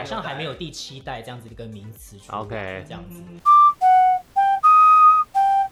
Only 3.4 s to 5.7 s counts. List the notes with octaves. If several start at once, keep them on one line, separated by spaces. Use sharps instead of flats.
D6
F#5
G5
D#6
G5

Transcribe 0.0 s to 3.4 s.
好像还没有第七代这样子的一个名词出来，这样子。